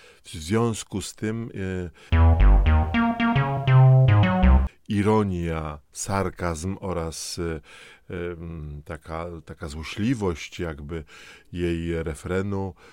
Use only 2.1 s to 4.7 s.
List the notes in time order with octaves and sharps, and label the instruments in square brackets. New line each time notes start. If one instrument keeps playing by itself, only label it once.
[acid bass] E2
G1
D#2
A#3
A#3
C#3
C3
G#2
F#3
C2